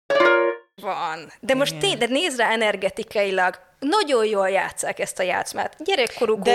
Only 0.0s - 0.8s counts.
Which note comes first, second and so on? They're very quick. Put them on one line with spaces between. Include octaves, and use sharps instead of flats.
C#5 D5 F4 A#4